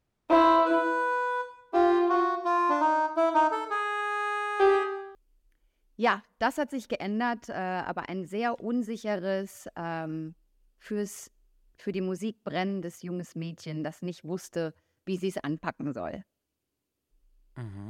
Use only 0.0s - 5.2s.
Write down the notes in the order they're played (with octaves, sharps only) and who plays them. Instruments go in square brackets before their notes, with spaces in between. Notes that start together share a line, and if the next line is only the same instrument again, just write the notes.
[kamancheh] E4 [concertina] C5
[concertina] B4
[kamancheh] F4 [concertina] G4
[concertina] F#4
F4
D4
D#4
E4
D#4
A4
G#4
[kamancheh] G4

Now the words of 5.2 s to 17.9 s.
ja, das hat sich geändert, äh, aber ein sehr unsicheres, ähm, fürs, für die Musik brennendes junges Mädchen, das nicht wusste, wie sie es anpacken soll.